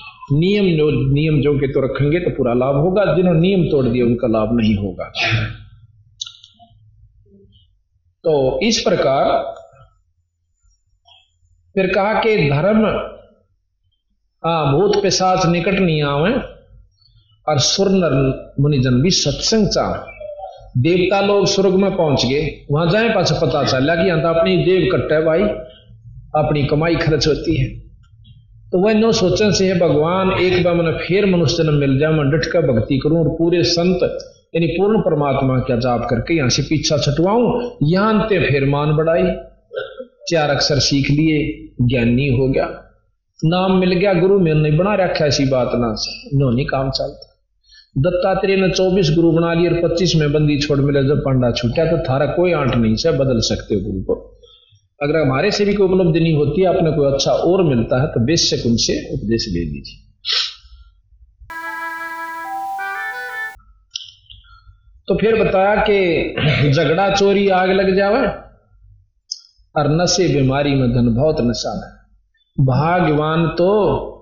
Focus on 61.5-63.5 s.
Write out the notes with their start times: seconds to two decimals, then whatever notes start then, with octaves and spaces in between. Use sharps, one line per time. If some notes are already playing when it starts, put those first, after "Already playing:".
Already playing: E4 B5 C6 E6
61.67 A5
61.77 B5
62.11 B5
62.28 B5
62.45 G5
62.62 G5
62.79 G4 F#6
62.96 A4
63.12 B4 A6
63.29 A4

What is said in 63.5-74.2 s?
तो फिर बताया कि झगड़ा चोरी, आग लग जावे, और नशे, बीमारी में धन बहुत नशा है। भाग्यवान तो